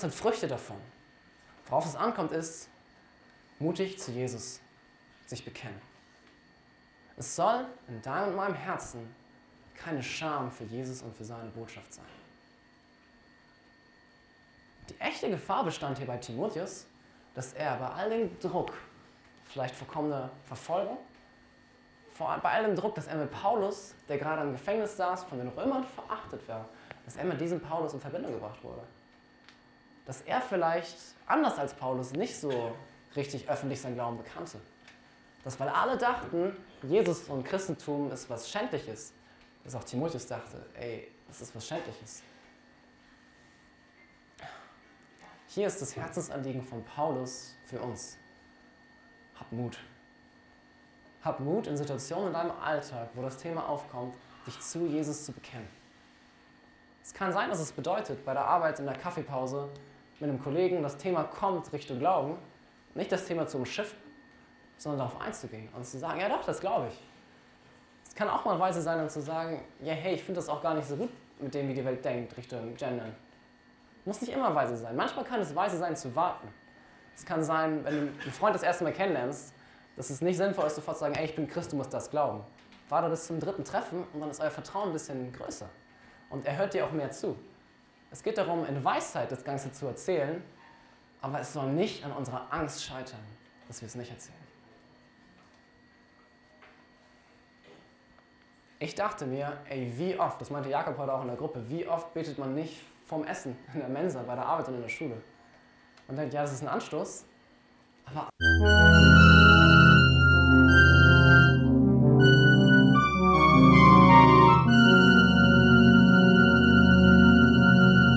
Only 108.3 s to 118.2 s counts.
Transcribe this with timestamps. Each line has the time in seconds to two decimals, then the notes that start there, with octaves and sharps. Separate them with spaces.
108.39 E2 G6
108.59 G#3
108.65 F#6
108.77 E3
108.91 F6
108.97 C3
109.15 E2 E6
109.35 G#3
109.54 E3 F6
109.73 C3
109.91 E2 F6
110.10 E2
110.29 F3
110.48 C3
110.67 E2 G6
110.86 E2
111.05 F3
111.25 C3
111.43 D#2
111.63 D#2
111.80 G3
112.01 D3
112.19 D#2 F#6
112.38 D#2
112.56 G3 F#6
112.76 D3
112.94 D2 D6
113.14 F#3
113.32 D#3 C#6
113.52 C3
113.70 D2 C6
113.90 F#3
114.08 D#3 A#5
114.28 C3
114.46 E2 E6
114.65 A#3 F#6
114.72 F6
114.84 F#3
114.91 F6
114.97 F#6
115.04 B2